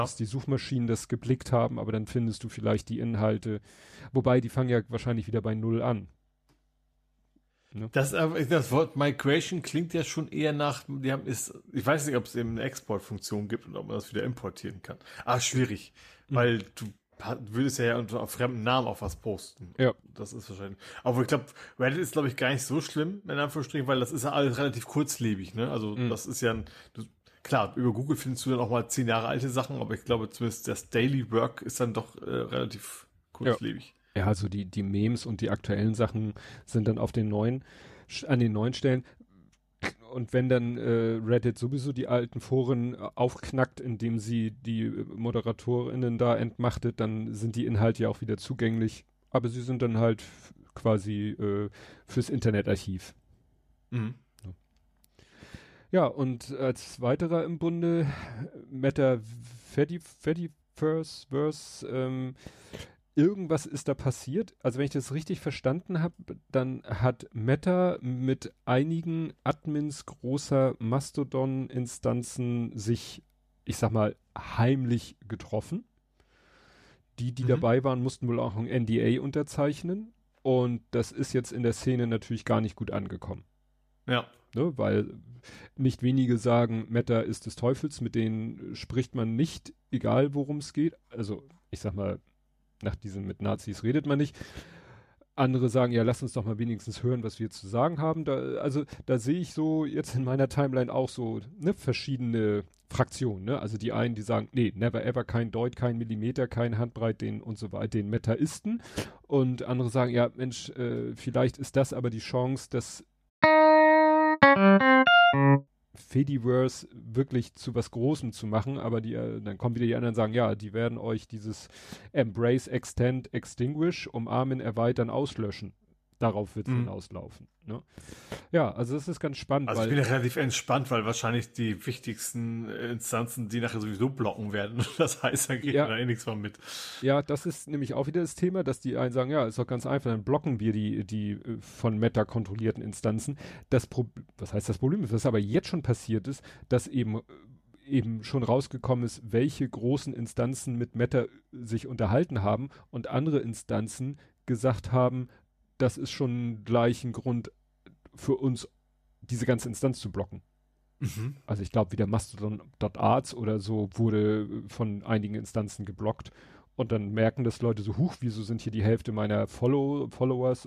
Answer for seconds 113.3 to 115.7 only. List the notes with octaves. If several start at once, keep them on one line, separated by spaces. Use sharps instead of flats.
D#4
C#4
G3
C4
F5
C#3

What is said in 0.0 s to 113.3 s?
bis die Suchmaschinen das geblickt haben, aber dann findest du vielleicht die Inhalte. Wobei, die fangen ja wahrscheinlich wieder bei Null an. Ne? Das, das Wort Migration klingt ja schon eher nach, die haben ist, ich weiß nicht, ob es eben eine Exportfunktion gibt und ob man das wieder importieren kann. Ah, schwierig, mhm. weil du würdest ja unter fremden Namen auf was posten. Ja. Das ist wahrscheinlich. Aber ich glaube, Reddit ist, glaube ich, gar nicht so schlimm, in Anführungsstrichen, weil das ist ja alles relativ kurzlebig, ne? Also, mhm. das ist ja ein, du, klar, über Google findest du dann auch mal zehn Jahre alte Sachen, aber ich glaube zumindest das Daily Work ist dann doch äh, relativ kurzlebig. Ja. Ja, also die, die Memes und die aktuellen Sachen sind dann auf den neuen, an den neuen Stellen. Und wenn dann äh, Reddit sowieso die alten Foren äh, aufknackt, indem sie die Moderatorinnen da entmachtet, dann sind die Inhalte ja auch wieder zugänglich. Aber sie sind dann halt quasi äh, fürs Internetarchiv. Mhm. Ja, und als weiterer im Bunde Meta Fediverse, Verse, ähm, irgendwas ist da passiert. Also wenn ich das richtig verstanden habe, dann hat Meta mit einigen Admins großer Mastodon-Instanzen sich, ich sag mal, heimlich getroffen. Die, die mhm. dabei waren, mussten wohl auch ein NDA unterzeichnen. Und das ist jetzt in der Szene natürlich gar nicht gut angekommen. Ja. Ne, weil nicht wenige sagen, Meta ist des Teufels, mit denen spricht man nicht, egal worum es geht. Also, ich sag mal, nach diesem mit Nazis redet man nicht. Andere sagen, ja, lass uns doch mal wenigstens hören, was wir zu sagen haben. Da, also da sehe ich so jetzt in meiner Timeline auch so ne, verschiedene Fraktionen. Ne? Also die einen, die sagen, nee, never ever, kein Deut, kein Millimeter, kein Handbreit, den und so weiter, den Metaisten. Und andere sagen, ja, Mensch, äh, vielleicht ist das aber die Chance, dass